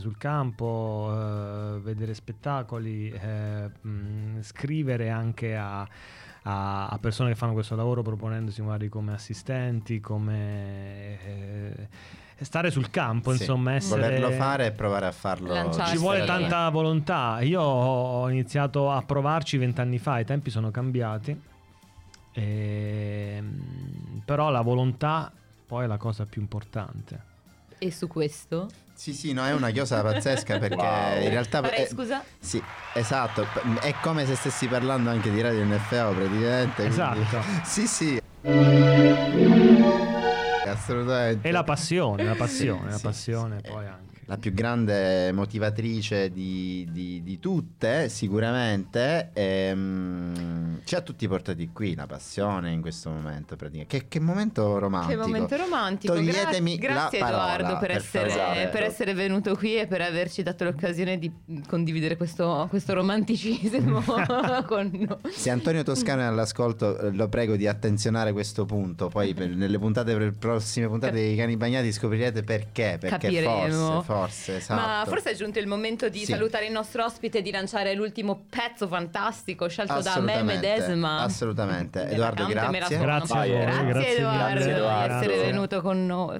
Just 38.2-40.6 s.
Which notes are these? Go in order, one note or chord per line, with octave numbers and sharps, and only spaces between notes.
C#3 D4 B4 E5 B5
F3 A3 A#3 F#4
D5 G#5 A#5
A#4 F#5 G#5 F#6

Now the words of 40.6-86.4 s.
assolutamente. E la passione, la passione, la Sì, passione sì, poi eh, anche. La più grande motivatrice di, di- di tutte, sicuramente, ehm, ci ha tutti portati qui la passione in questo momento. praticamente. Che, che momento romantico. Che momento romantico. Toglietemi Gra- grazie la parola, Edoardo per, per essere, per essere venuto qui e per averci dato l'occasione di condividere questo, questo romanticismo con noi. Se Antonio Toscano è all'ascolto, lo prego di attenzionare questo punto. Poi per- nelle puntate, per le prossime puntate dei cani bagnati scoprirete perché. Perché Capiremo. forse, forse, esatto. Ma forse è giunto il momento di Sì. salutare il nostro ospite e di lanciare l'ultimo pezzo fantastico scelto da me Assolutamente, medesima. assolutamente. Edoardo, grazie. Grazie a voi, grazie, grazie Edoardo, mille. di Edoardo. essere venuto con noi.